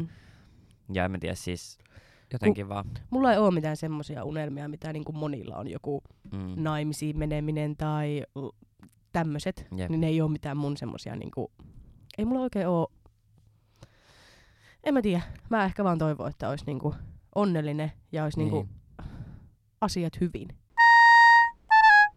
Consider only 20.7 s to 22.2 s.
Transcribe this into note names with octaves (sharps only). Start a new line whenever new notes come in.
A#5
A5
A5
G#5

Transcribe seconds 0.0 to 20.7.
Mm. Ja en mä tiedä, siis jotenkin vaan... Mulla ei ole mitään semmoisia unelmia, mitä niin kuin monilla on joku Mm. naimisiin meneminen tai tämmöiset. Jep. Niin ne ei ole mitään mun semmoisia niinku... Ei mulla oikein oo... En mä tiedä. Mä ehkä vaan toivon, että olisi niinku onnellinen ja olisi niinku Niin. asiat hyvin.